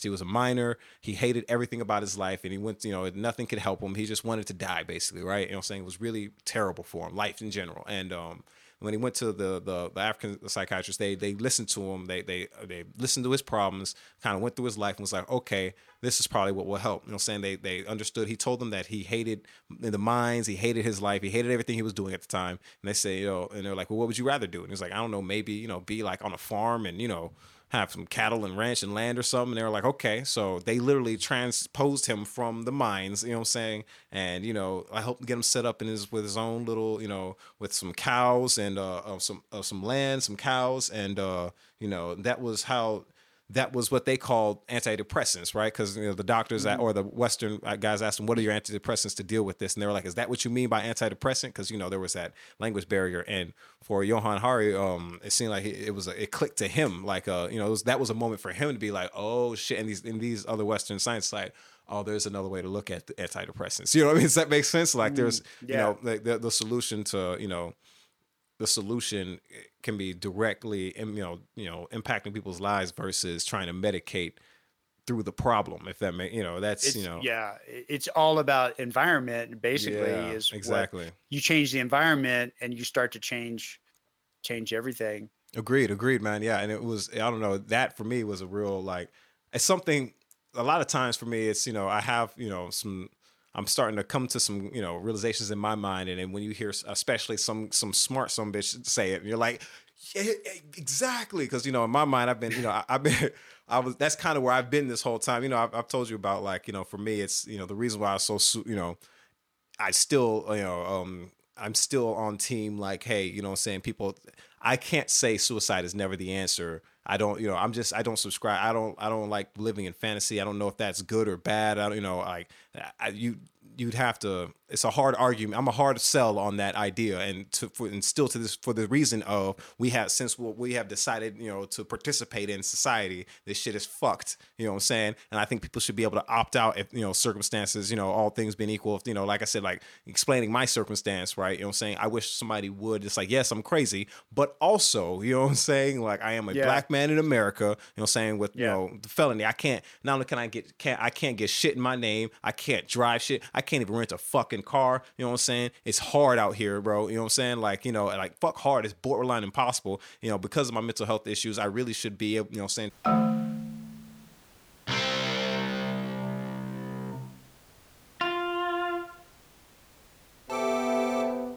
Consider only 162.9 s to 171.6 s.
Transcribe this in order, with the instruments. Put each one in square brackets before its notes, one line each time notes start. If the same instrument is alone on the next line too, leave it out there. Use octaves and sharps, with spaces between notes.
[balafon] D#3 F3 A3 F#5
[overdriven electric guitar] C2 C4
[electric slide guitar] F4
[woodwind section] C3 [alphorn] B3 [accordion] G4 E5 [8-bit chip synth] A4 D6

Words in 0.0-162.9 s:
He was a miner. He hated everything about his life, and he went, you know, nothing could help him. He just wanted to die, basically, right? You know, I'm saying it was really terrible for him, life in general. And um, when he went to the the, the African psychiatrist, they they listened to him. They they they listened to his problems, kind of went through his life, and was like, okay, this is probably what will help. You know, saying they they understood. He told them that he hated the mines, he hated his life, he hated everything he was doing at the time. And they say, you know, and they're like, well, what would you rather do? And he's like, I don't know, maybe you know, be like on a farm and you know have some cattle and ranch and land or something. And they were like, okay. So they literally transposed him from the mines, you know what I'm saying? And, you know, I helped get him set up in his with his own little, you know, with some cows and uh, some uh, some land, some cows, and uh, you know, that was how that was what they called antidepressants, right? Because you know, the doctors mm-hmm. or the Western uh, guys asked them, "What are your antidepressants to deal with this?" And they were like, "Is that what you mean by antidepressant?" Because you know there was that language barrier, and for Johann Hari, um, it seemed like it, was a, it clicked to him, like uh, you know, was, that was a moment for him to be like, "Oh shit!" And these in these other Western science, like, oh, there's another way to look at the antidepressants. You know what I mean? Does that make sense? Like, there's mm, yeah. you know, the, the, the solution to you know the solution eh, can be directly you know you know impacting people's lives versus trying to medicate through the problem if that may you know that's it's, you know. yeah it's all about environment basically yeah, is exactly. you change the environment and you start to change change everything. Agreed agreed man yeah and it was i don't know that for me was a real like it's something a lot of times for me it's you know i have you know some I'm starting to come to some, you know, realizations in my mind. And then when you hear, especially some some smart some bitch say it, you're like, Yeah, exactly. Because you know, in my mind, I've been, you know, I, have been, I was. That's kind of where I've been this whole time. You know, I've, I've, told you about like, you know, for me, it's you know the reason why I was so, you know, I still, you know, um, I'm still on team. Like, hey, you know, I'm saying people, I can't say suicide is never the answer. I don't, you know, I'm just, I don't subscribe. I don't, I don't like living in fantasy. I don't know if that's good or bad. I don't, you know, like, I, you, you'd have to it's a hard argument. I'm a hard sell on that idea. And to for, and still to this for the reason of we have since we have decided you know to participate in society this shit is fucked. You know what i'm saying? And i think people should be able to opt out if you know circumstances you know all things being equal if, you know like i said like explaining my circumstance right? You know what i'm saying? I wish somebody would. It's like yes i'm crazy but also you know what i'm saying? Like i am a yeah. black man in america you know what i'm saying with yeah. you know the felony. I can't not only can i get can't i can't get shit in my name. I can't drive shit. I can't even rent a fucking car. You know what I'm saying? It's hard out here, bro. You know what I'm saying? Like, you know, like fuck hard. It's borderline impossible. You know, because of my mental health issues, I really should be, you know, saying